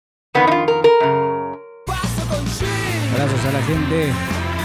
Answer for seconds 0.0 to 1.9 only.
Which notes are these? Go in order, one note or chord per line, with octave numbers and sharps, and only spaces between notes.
F2 D#3 B3
D#4
F4
A#4
A#4
F#2 C#3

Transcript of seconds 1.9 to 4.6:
vaso con gin. Abrazos a la gente